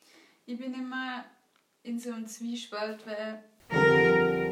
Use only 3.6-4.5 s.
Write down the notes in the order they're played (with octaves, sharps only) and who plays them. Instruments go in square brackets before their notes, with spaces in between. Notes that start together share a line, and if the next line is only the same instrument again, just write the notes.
[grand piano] F2 D3 G3 [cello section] A#4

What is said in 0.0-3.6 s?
Ich bin immer in so einem Zwiespalt, weil